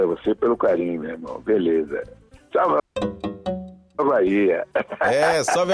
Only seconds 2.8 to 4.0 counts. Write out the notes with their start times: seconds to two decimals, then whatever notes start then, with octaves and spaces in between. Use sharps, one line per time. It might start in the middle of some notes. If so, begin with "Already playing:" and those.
2.97 C5
3.02 G2 B4
3.24 G2
3.46 F#3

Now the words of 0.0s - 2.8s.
a você pelo carinho, meu irmão. Beleza. Salve